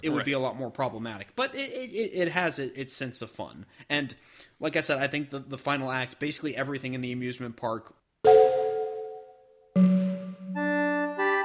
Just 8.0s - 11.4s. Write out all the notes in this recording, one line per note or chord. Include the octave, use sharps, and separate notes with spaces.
A4 C5 F#5
F#3
D4 A5
G4 A5 B5